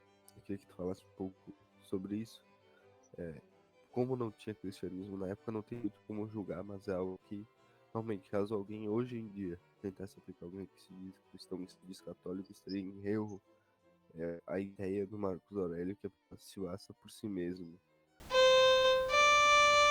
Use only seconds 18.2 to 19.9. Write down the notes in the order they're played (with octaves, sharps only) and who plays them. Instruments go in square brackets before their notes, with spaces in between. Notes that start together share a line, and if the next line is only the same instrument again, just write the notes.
[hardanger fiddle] C5
D5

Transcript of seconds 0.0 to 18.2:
eu queria que tu falasse um pouco sobre isso. É, como não tinha cristianismo na época, não tem muito como julgar, mas é algo que realmente, caso alguém hoje em dia tentasse aplicar alguém que se diz cristão, que se diz católico, estaria em erro é, a ideia do Marcos Aurélio que é se basta por si mesmo.